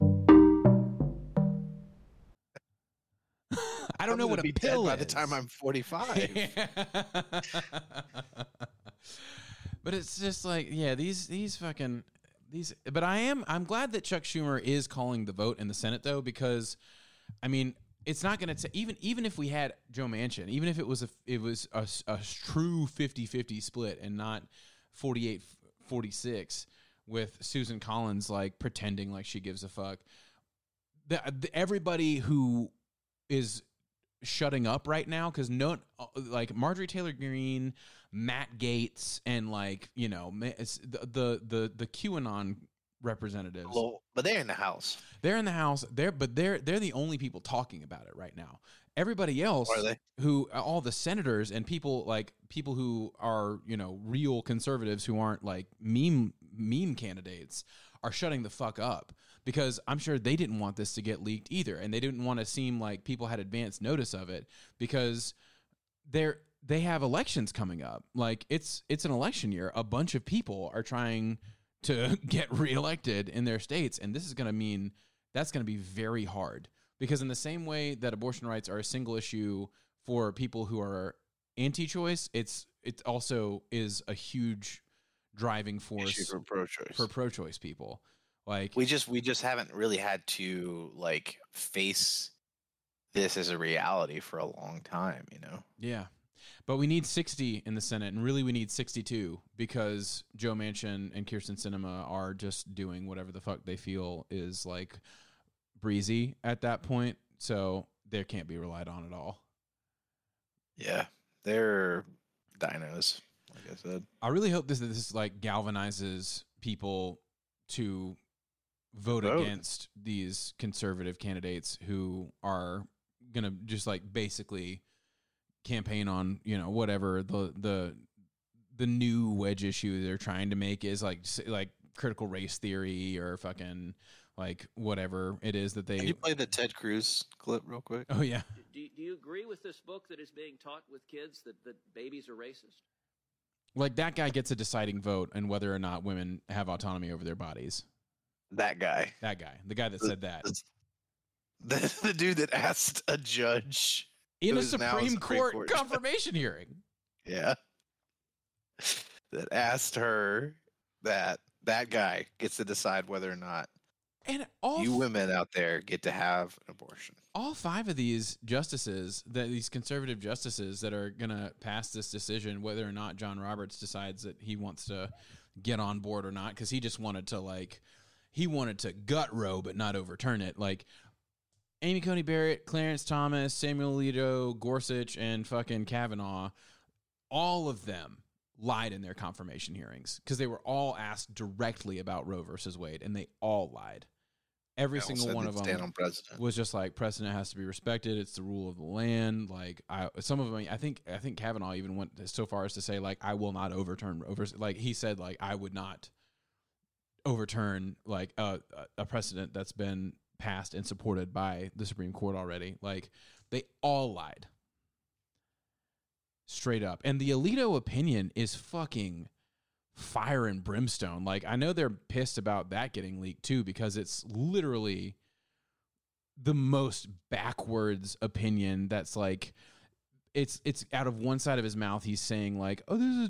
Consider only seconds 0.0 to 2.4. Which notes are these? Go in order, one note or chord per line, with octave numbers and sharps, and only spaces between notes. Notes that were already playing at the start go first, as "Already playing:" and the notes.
Already playing: G2 D#3 G3
B1 D#4 G4
B2 G3
G1
D#3 G3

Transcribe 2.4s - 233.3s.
I don't I'm know what a pill by the time i'm 45 but it's just like, yeah, these these fucking these. But I am I'm glad that Chuck Schumer is calling the vote in the Senate though, because I mean. It's not going to even even if we had Joe Manchin, even if it was a it was a, a true 50-50 split and not 48-46 with Susan Collins like pretending like she gives a fuck. The, the, everybody who is shutting up right now because no like marjorie taylor Greene, matt Gaetz and like you know the the the, the qanon representatives. Well, but they're in the house. They're in the house. They're but they're they're the only people talking about it right now. Everybody else who all the senators and people like people who are you know real conservatives who aren't like meme meme candidates are shutting the fuck up because i'm sure they didn't want this to get leaked either. And they didn't want to seem like people had advance notice of it because they're they have elections coming up. Like it's it's an election year. A bunch of people are trying to get reelected in their states and this is going to mean that's going to be very hard because in the same way that abortion rights are a single issue for people who are anti-choice it's it also is a huge driving issue force for pro-choice. for pro-choice people like we just we just haven't really had to like face this as a reality for a long time, you know. Yeah. But we need 60 in the Senate, and really we need 62 because Joe Manchin and Kyrsten Sinema are just doing whatever the fuck they feel is like breezy at that point. So they can't be relied on at all. Yeah, they're dinos, like I said. I really hope this this like galvanizes people to vote Vote. against these conservative candidates who are gonna just like basically campaign on you know whatever the the the new wedge issue they're trying to make is like like critical race theory or fucking like whatever it is that Can they you play the Ted Cruz clip real quick? oh yeah. Do, do you agree with this book that is being taught with kids that, that babies are racist? like that guy gets a deciding vote on whether or not women have autonomy over their bodies. That guy, that guy. The guy that said that. The, the dude that asked a judge, in a Supreme, Court, Court. confirmation hearing yeah, that asked her that that guy gets to decide whether or not and all you women out there get to have an abortion. all five of these justices that these conservative justices that are going to pass this decision whether or not John Roberts decides that he wants to get on board or not cuz he just wanted to like he wanted to gut Roe but not overturn it like Amy Coney Barrett, Clarence Thomas, Samuel Alito, Gorsuch and fucking Kavanaugh all of them lied in their confirmation hearings because they were all asked directly about Roe versus Wade and they all lied. Every single one of them on was just like precedent has to be respected. It's the rule of the land. Like I, some of them, I think, I think Kavanaugh even went so far as to say like I will not overturn over. Like he said like I would not overturn like a a precedent that's been passed and supported by the Supreme Court already. Like they all lied straight up, and the Alito opinion is fucking fire and brimstone. Like I know they're pissed about that getting leaked too because it's literally the most backwards opinion that's like it's it's out of one side of his mouth he's saying like oh this is